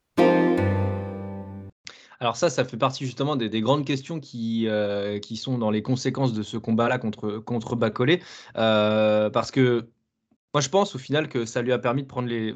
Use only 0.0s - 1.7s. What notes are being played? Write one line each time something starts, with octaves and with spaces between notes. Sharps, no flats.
F3 C4 D#4 F4 G4 A#4
G2